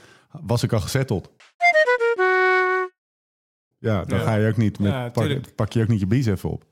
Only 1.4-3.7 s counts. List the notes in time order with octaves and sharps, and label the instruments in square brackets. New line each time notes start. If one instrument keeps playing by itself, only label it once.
[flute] F5
D#5
B4
A#4
F#4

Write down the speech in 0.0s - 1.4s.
was ik al gezetteld.